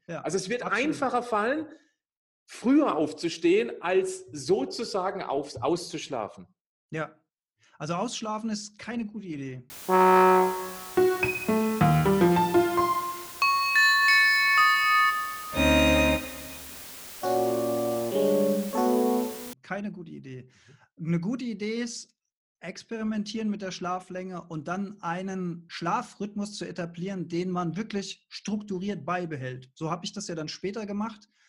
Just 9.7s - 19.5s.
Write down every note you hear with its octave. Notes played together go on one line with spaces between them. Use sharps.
F#3
F#4
D#7
A3
D#2
G3
F3
A5
F4
C6
C#6
A6
C#7
D#6
D2 C4 C#4 D#4 D#6
A#2 C#4 F#4 D5
D3 G3 G#3 D4 C#5
A3 B3 F#4 A4 C#5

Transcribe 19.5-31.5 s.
Keine gute Idee. Eine gute Idee ist, experimentieren mit der Schlaflänge und dann einen Schlafrhythmus zu etablieren, den man wirklich strukturiert beibehält. So habe ich das ja dann später gemacht.